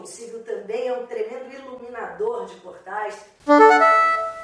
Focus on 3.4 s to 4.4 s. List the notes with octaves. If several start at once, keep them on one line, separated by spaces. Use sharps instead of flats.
D4
A4
F#5
E5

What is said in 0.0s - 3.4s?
no signo também é um tremendo iluminador de portais.